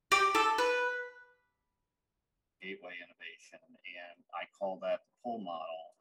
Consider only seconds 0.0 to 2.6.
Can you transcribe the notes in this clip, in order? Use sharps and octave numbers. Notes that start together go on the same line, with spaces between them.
G4
A4
B4